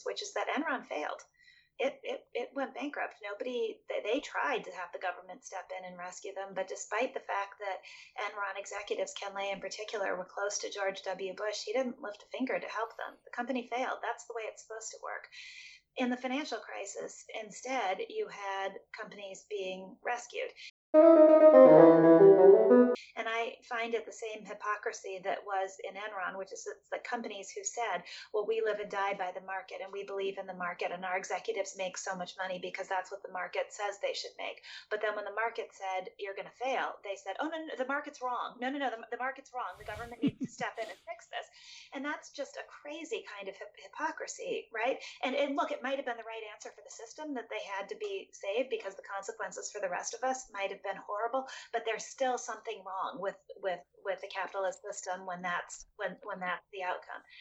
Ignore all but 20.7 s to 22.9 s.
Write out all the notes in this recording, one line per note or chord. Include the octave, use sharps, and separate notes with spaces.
D#4
E4
D#4
D#4
D#4
C4
D#3
E3
E3
G3
F#3
G3
A3
B3